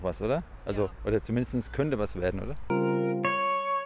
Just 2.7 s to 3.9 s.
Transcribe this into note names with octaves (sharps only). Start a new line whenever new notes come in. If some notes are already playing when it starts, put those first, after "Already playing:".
Already playing: C#3 G3 C4 F4 A#4
C#5